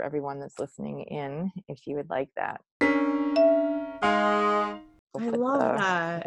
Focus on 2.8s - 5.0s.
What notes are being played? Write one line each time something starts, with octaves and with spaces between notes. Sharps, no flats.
C#4 D4 A#4 B6
E5
G#3 D#4 F5 C6